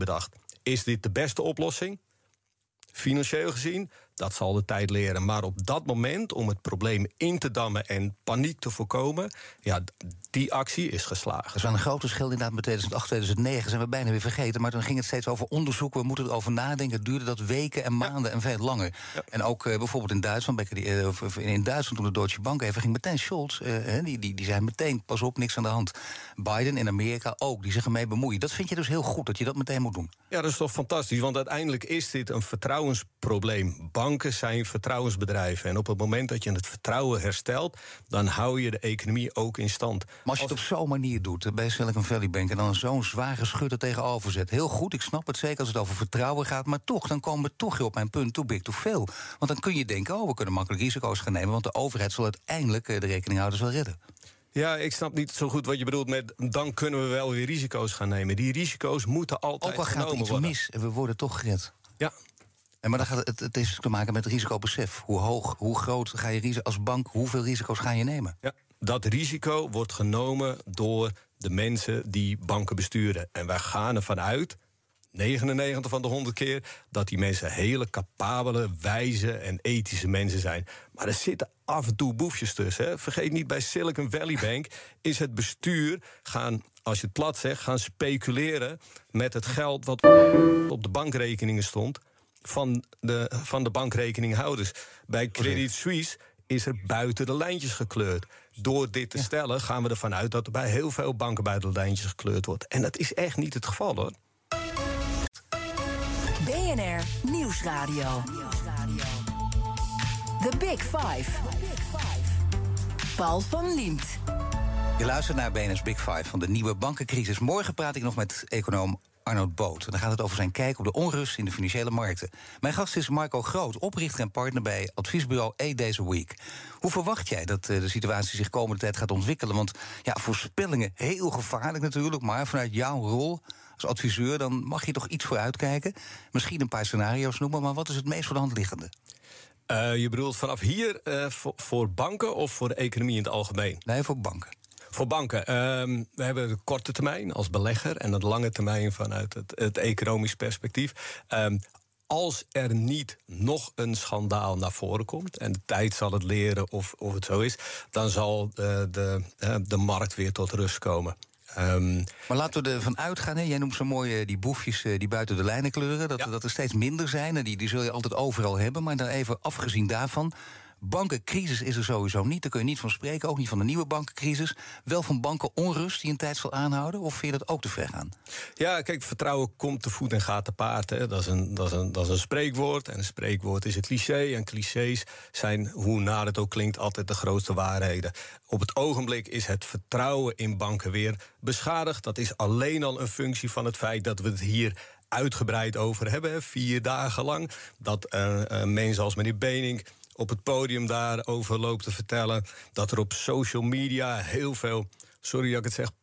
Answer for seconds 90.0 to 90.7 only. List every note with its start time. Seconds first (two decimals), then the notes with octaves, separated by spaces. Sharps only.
90.04 E3 D5
90.33 E3